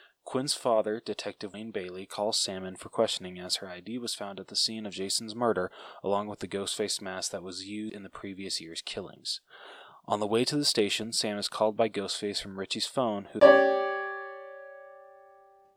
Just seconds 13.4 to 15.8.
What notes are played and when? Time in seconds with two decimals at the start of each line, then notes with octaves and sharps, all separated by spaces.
13.41 G4 C#5 D5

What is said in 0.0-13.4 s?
Quinn's father, Detective Wayne Bailey, calls Sam in for questioning as her ID was found at the scene of Jason's murder, along with the ghost face mask that was used in the previous year's killings. On the way to the station, Sam is called by Ghostface from Richie's phone, who